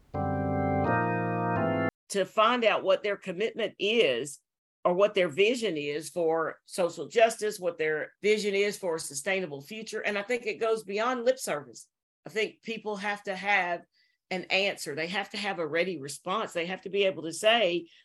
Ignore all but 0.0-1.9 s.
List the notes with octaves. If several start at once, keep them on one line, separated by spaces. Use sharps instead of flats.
F#2 D3 G3 C4
A#2 F3 A#3 D#4
G#2 E3 A3 C4 F4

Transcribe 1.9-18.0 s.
to find out what their commitment is or what their vision is for social justice, what their vision is for a sustainable future. And I think it goes beyond lip service. I think people have to have an answer, they have to have a ready response, they have to be able to say,